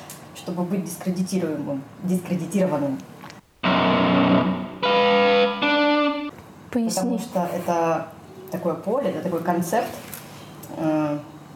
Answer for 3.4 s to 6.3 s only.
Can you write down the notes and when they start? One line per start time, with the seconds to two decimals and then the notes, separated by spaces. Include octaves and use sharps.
3.64 B1 F#2
4.83 B4 F5
5.63 D4